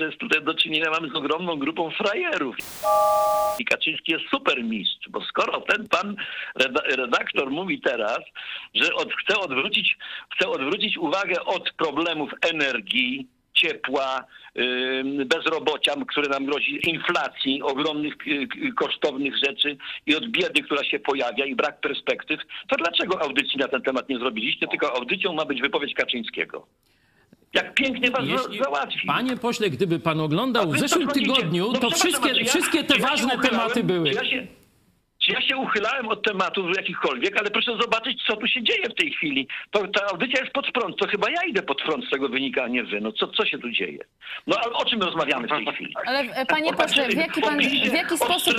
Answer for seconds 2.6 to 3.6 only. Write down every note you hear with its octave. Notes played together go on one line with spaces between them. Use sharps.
D#5 E5 G#5 D6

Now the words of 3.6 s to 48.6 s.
i Kaczyński jest super mistrz, bo skoro ten pan reda- redaktor mówi teraz, że od, chce, odwrócić, chce odwrócić uwagę od problemów energii, ciepła, bezrobocia, które nam grozi, inflacji, ogromnych y, kosztownych rzeczy i od biedy, która się pojawia i brak perspektyw, to dlaczego audycji na ten temat nie zrobiliście, tylko audycją ma być wypowiedź Kaczyńskiego? Jak pięknie was Jeśli, za- załatwi. panie pośle, gdyby pan oglądał w zeszłym tygodniu, No to wszystkie, wszystkie te ja ważne tematy były. Ja się, czy ja się uchylałem od tematów jakichkolwiek, ale proszę zobaczyć, co tu się dzieje w tej chwili. To, ta audycja jest pod prąd, to chyba ja idę pod prąd z tego wynika, a nie wy. No co, co się tu dzieje? No ale o czym rozmawiamy w tej chwili? Ale e, panie pośle, w jaki, pan, PiSie, w jaki sposób